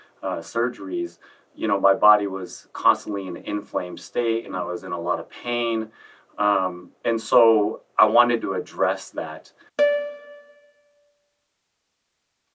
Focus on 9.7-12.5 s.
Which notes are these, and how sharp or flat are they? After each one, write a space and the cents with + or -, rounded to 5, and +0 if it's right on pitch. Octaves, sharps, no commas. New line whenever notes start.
D5 -15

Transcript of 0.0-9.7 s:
uh, surgeries, you know, my body was constantly in an inflamed state and I was in a lot of pain. Um, and so I wanted to address that